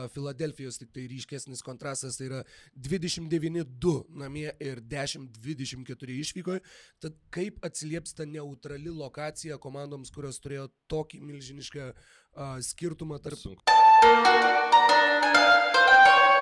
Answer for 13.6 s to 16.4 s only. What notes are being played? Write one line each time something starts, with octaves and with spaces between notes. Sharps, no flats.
A5
A#3
F#4
D5
A#5
D4
G#5
F5
C5
G5
C#5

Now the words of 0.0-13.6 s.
Filadelfijos tik tai ryškesnis kontrastas tai yra 29-2 namie ir 10-24 išvykoje. Tad kaip atsilieps ta neutrali lokacija komandoms, kurios turėjo tokį milžinišką uh, skirtumą tarp, Sunku.